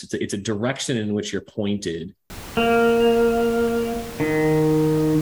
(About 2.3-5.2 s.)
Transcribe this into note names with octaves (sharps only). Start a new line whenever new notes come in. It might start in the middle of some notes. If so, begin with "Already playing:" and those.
A#3
D#3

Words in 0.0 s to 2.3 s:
It's a, it's a direction in which you're pointed.